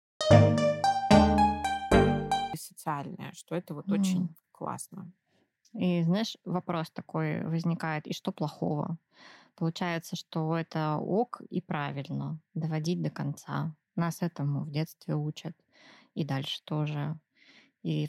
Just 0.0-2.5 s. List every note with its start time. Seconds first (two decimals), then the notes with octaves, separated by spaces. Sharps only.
0.21 D#5
0.30 G#2 D#3 A#3 D5
0.58 D5
0.84 G5
1.11 D#2 D3 G#3 D4 G5
1.38 G#5
1.64 G5
1.91 G1 G2 D3 G3 A#3 G5
2.31 G5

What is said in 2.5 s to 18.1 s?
и социальное, что это вот угу. очень классно. И знаешь, вопрос такой возникает, и что плохого? Получается, что это ок и правильно доводить до конца. Нас этому в детстве учат. И дальше тоже. И